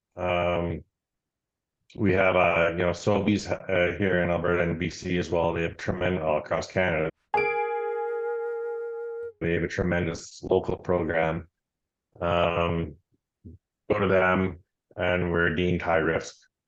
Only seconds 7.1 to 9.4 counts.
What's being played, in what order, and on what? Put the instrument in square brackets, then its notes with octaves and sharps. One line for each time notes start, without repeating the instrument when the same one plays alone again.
[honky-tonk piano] G#4 D7 [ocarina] A#4